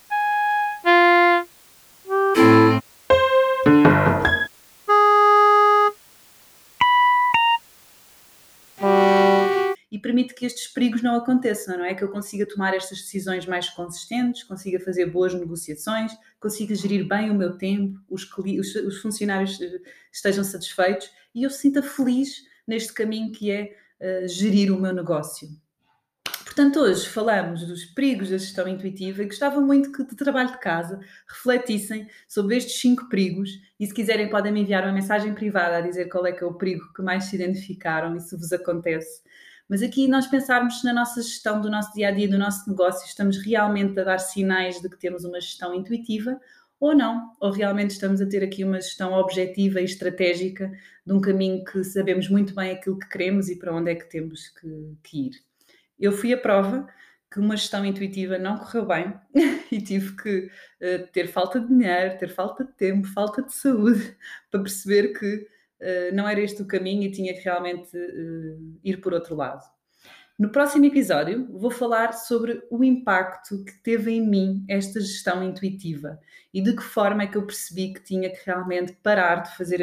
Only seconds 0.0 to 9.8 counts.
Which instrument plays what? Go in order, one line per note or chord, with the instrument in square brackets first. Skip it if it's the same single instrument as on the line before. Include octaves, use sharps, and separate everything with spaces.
[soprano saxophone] G#5
F4
[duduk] G4
[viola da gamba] A2 C4 [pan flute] E4 [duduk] A4
[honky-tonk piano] C5
D3
G1
F#1
G#6
[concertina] G#4
[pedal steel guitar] B5
A#5
[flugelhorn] G3 [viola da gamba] F#4 G4